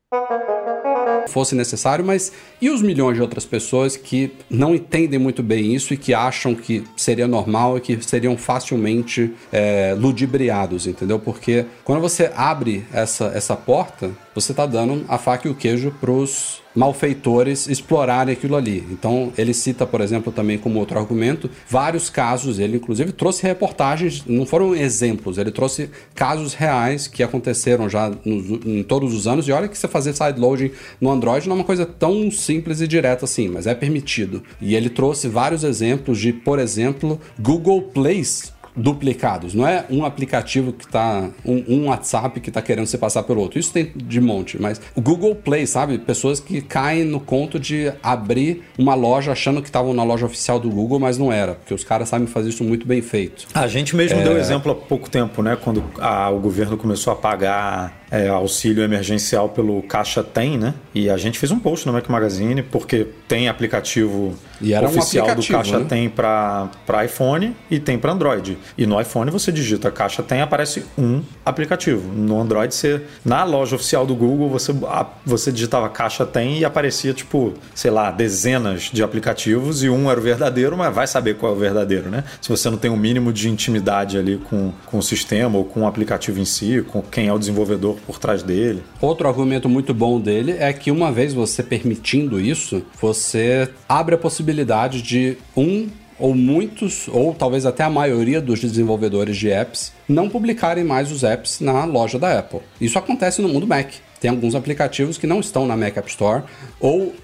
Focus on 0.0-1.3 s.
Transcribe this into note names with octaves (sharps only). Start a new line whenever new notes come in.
B3
A#3
G#3
A#3
C#4
B3
A#3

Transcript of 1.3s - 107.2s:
fosse necessário, mas e os milhões de outras pessoas que não entendem muito bem isso e que acham que seria normal e que seriam facilmente é, ludibriados, entendeu? Porque quando você abre essa, essa porta, você está dando a faca e o queijo pros malfeitores explorarem aquilo ali. Então, ele cita, por exemplo, também como outro argumento, vários casos, ele inclusive trouxe reportagens, não foram exemplos, ele trouxe casos reais que aconteceram já nos, em todos os anos, e olha que você fazer sideloading no Android não é uma coisa tão simples e direta assim, mas é permitido. E ele trouxe vários exemplos de, por exemplo, Google Plays duplicados. Não é um aplicativo que está um, um, WhatsApp que está querendo se passar pelo outro. Isso tem de monte, mas o Google Play, sabe? Pessoas que caem no conto de abrir uma loja achando que estavam na loja oficial do Google, mas não era, porque os caras sabem fazer isso muito bem feito. A gente mesmo é... deu exemplo há pouco tempo, né? Quando a, o governo começou a pagar é, auxílio emergencial pelo Caixa Tem, né? E a gente fez um post no Mac Magazine, porque tem aplicativo oficial um aplicativo, do Caixa né? Tem para iPhone e tem para Android. E no iPhone você digita Caixa Tem aparece um aplicativo. No Android, você, na loja oficial do Google, você, você digitava Caixa Tem e aparecia, tipo, sei lá, dezenas de aplicativos e um era o verdadeiro, mas vai saber qual é o verdadeiro, né? Se você não tem um mínimo de intimidade ali com, com o sistema ou com o aplicativo em si, com quem é o desenvolvedor por trás dele. Outro argumento muito bom dele é que uma vez você permitindo isso, você abre a possibilidade de um ou muitos, ou talvez até a maioria dos desenvolvedores de apps não publicarem mais os apps na loja da Apple. Isso acontece no mundo Mac. Tem alguns aplicativos que não estão na Mac App Store, ou